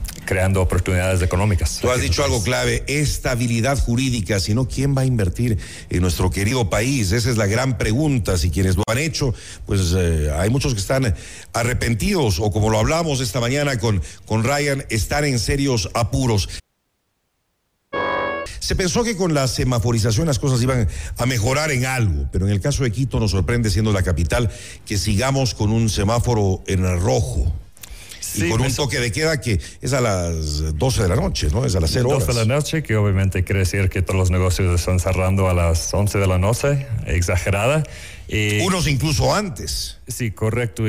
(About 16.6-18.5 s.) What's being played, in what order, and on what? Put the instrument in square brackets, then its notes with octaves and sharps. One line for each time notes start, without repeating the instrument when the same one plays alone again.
[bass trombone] G1 [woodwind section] E2 [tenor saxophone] C#5